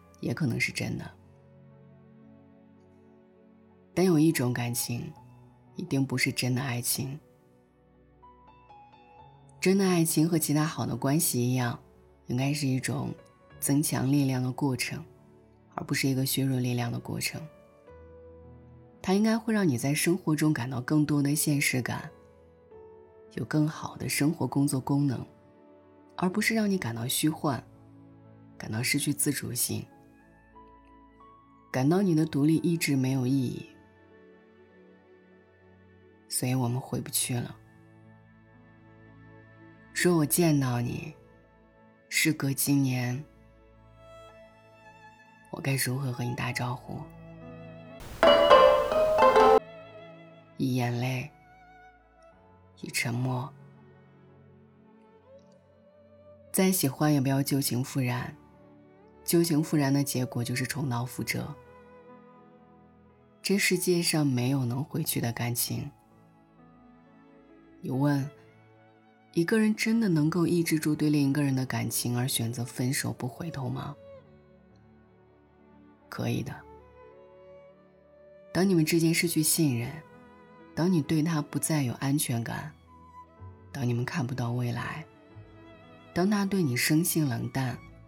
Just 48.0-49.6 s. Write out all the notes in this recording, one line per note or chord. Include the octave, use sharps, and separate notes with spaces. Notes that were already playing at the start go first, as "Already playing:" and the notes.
E4 D5
A#4 C5 D5
D#5
C5 A5
C4 A4